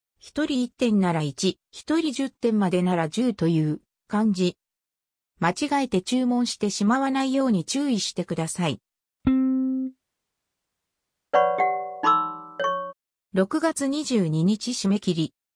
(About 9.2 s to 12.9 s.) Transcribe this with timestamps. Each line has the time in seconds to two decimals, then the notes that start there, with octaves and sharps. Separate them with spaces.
9.27 C4
11.34 B4 C#5 D5 F#5 B5 C#6
11.58 G4 F#5
12.03 D#4 B5 C6 D6 E6
12.60 C#5 C#6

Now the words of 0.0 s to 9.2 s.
一人一点なら1、一人10点までなら10という感じ。間違えて注文してしまわないように注意してください。